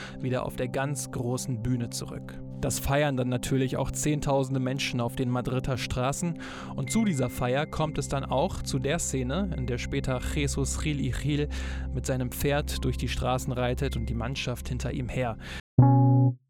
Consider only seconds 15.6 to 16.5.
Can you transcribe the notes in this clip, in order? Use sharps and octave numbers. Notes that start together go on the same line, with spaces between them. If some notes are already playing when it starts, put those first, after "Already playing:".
B2 C#4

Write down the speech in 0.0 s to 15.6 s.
wieder auf der ganz großen Bühne zurück. Das feiern dann natürlich auch Zehntausende Menschen auf den Madrider Straßen. Und zu dieser Feier kommt es dann auch zu der Szene, in der später Jesus Gil Ichil mit seinem Pferd durch die Straßen reitet und die Mannschaft hinter ihm her,